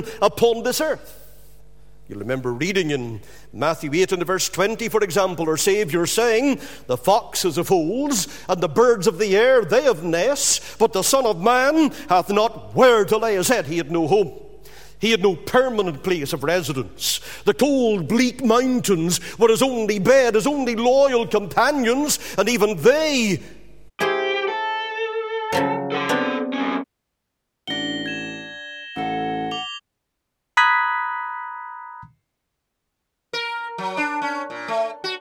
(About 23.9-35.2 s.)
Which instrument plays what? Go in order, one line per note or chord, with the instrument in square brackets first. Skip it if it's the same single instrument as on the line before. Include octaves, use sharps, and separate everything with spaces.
[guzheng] E4 G#4 C5 [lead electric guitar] G4
[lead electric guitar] A4
[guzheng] C#3 F3 F#3
[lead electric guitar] A4 F#5
[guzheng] B3 C4 D4
[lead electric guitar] G2 C#4
[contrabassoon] A1 [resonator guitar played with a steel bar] D4 F#5 [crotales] A#6 G7
[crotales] G#6 E7
[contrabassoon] A1 [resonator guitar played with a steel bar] F#2 A4 F5 [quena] F#5
[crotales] D6 F7 G7
[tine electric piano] A#5 B5 D#6 F#6 G#6 B6
[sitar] A#4
F#3
D4
C#4
A#2
A3
F#4